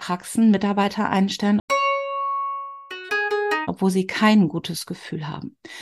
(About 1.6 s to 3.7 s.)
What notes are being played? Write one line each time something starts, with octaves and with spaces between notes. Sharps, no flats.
C#5
F#4
G#4
G#4
D#4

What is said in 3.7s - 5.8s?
obwohl sie kein gutes Gefühl haben.